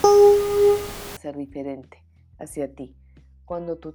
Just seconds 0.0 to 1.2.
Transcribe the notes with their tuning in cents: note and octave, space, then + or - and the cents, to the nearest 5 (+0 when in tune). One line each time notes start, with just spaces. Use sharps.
G#4 -30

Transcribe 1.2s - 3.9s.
ser diferente hacia ti cuando tú